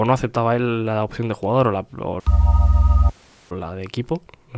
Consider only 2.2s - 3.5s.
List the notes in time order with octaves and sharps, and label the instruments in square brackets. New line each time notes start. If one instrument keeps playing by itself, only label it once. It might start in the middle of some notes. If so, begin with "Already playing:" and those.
[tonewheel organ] A#1 D#2